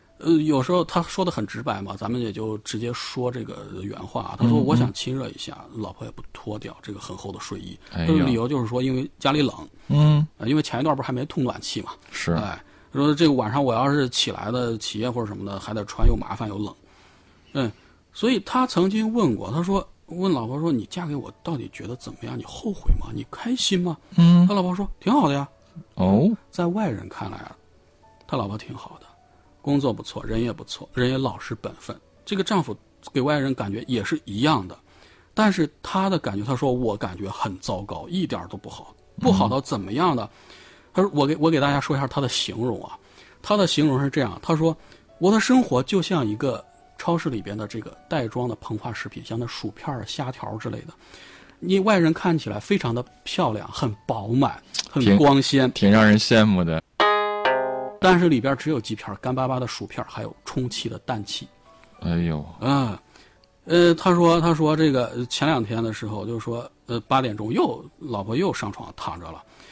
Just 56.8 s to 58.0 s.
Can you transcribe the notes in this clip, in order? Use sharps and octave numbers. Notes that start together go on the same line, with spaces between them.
G#3 G#4
C3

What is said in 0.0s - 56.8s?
呃，有时候他说的很直白嘛，咱们也就直接说这个原话啊。他说我想亲热一下，老婆也不脱掉这个很厚的睡衣，哎呀这个理由就是说因为家里冷，嗯。呃因为前一段不是还没通暖气嘛，是，哎，说这个晚上我要是起来的起夜或者什么的，还得穿又麻烦又冷，嗯，所以他曾经问过，他说问老婆说你嫁给我到底觉得怎么样？你后悔吗？你开心吗？嗯。他老婆说挺好的呀，哦，在外人看来啊，他老婆挺好的，工作不错，人也不错，人也老实本分。这个丈夫给外人感觉也是一样的，但是他的感觉，他说我感觉很糟糕，一点都不好，不好到怎么样的？他说我给我给大家说一下他的形容啊，他的形容是这样，他说我的生活就像一个超市里边的这个袋装的膨化食品，像那薯片、虾条之类的。你外人看起来非常的漂亮，很饱满，很光鲜，挺让人羡慕的。